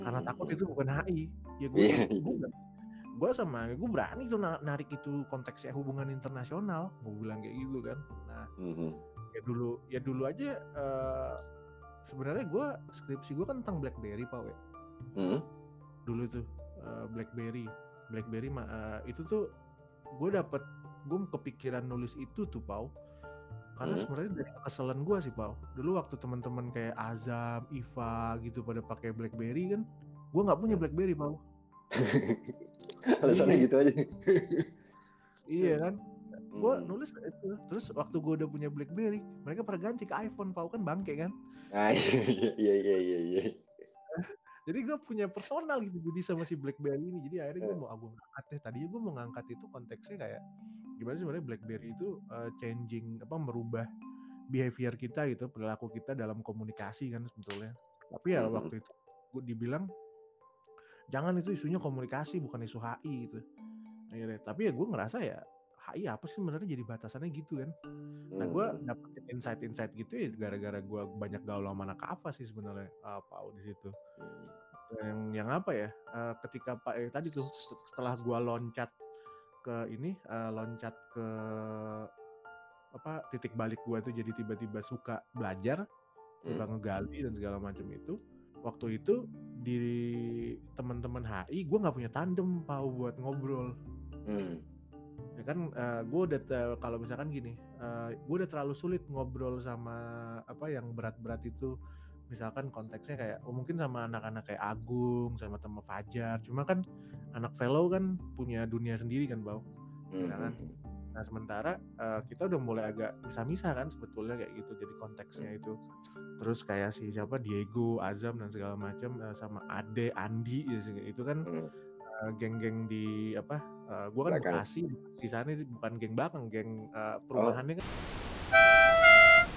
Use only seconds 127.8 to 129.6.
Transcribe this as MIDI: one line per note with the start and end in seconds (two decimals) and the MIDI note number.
128.53 129.38 76
128.53 128.90 79
129.03 129.40 77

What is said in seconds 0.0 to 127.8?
karena takut itu bukan HI ya gue yeah. gue, gue sama gue berani tuh narik itu konteksnya hubungan internasional gue bilang kayak gitu kan nah mm-hmm. ya dulu ya dulu aja uh, sebenarnya gue skripsi gue kan tentang BlackBerry pak mm-hmm. dulu tuh uh, BlackBerry BlackBerry uh, itu tuh gue dapet gue kepikiran nulis itu tuh pau. Karena hmm. sebenarnya dari keselan gue sih pau. Dulu waktu teman-teman kayak Azam, Iva gitu pada pakai BlackBerry kan gue nggak punya hmm. BlackBerry pau. Alasannya gitu aja. Iya kan? Gue hmm. nulis itu. Terus waktu gue udah punya BlackBerry mereka pernah ganti ke iPhone pau. Kan bangke kan? Ah, iya iya iya iya, iya jadi gue punya personal gitu jadi sama si BlackBerry ini. Jadi akhirnya gue mau aku ngangkat deh. Tadinya gue mau ngangkat itu konteksnya kayak gimana sih sebenarnya BlackBerry itu uh, changing apa merubah behavior kita gitu perilaku kita dalam komunikasi kan sebetulnya. Tapi ya mm-hmm. waktu itu gue dibilang jangan itu isunya komunikasi bukan isu HI gitu. Akhirnya. Tapi ya gue ngerasa ya HI apa sih sebenarnya jadi batasannya gitu kan nah gue hmm. dapetin insight-insight gitu ya gara-gara gue banyak gaul sama anak apa sih sebenarnya apa di situ yang yang apa ya uh, ketika pak eh, tadi tuh setelah gua loncat ke ini uh, loncat ke apa titik balik gua tuh jadi tiba-tiba suka belajar suka hmm. ngegali dan segala macam itu waktu itu di teman-teman HI gue nggak punya tandem pau buat ngobrol hmm. Ya kan uh, gue udah kalau misalkan gini uh, gue udah terlalu sulit ngobrol sama apa yang berat-berat itu. Misalkan konteksnya kayak oh, mungkin sama anak-anak kayak Agung sama teman Fajar. Cuma kan anak fellow kan punya dunia sendiri kan bau? -hmm. kan? Nah sementara uh, kita udah mulai agak bisa-bisa kan sebetulnya kayak gitu jadi konteksnya itu. Terus kayak si siapa Diego Azam dan segala macam uh, sama Ade Andi ya, itu kan. Uh, geng-geng di apa uh, gua kan Bekasi sisanya bukan geng belakang geng uh, perumahannya oh.